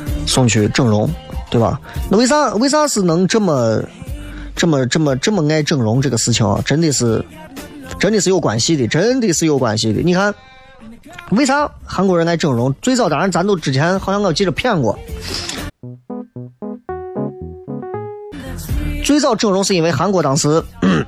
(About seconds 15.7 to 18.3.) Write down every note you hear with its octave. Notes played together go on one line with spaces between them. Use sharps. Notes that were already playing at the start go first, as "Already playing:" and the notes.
B2
G#3 B3
B2
G#3 B3
E2 F#4
C#3 G#3 B3
E2
C#3 G#3 B3
F#4
A2 G#4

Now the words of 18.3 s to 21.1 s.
最早整容是因为韩国当时